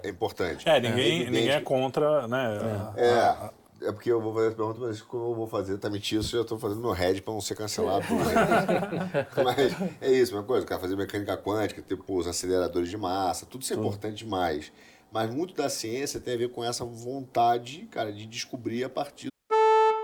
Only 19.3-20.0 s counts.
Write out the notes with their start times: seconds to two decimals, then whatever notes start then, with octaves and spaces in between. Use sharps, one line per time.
19.51 A4